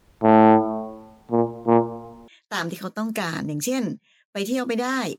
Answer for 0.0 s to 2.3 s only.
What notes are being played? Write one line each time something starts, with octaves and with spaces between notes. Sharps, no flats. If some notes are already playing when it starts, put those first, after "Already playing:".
A2
A#2
A#2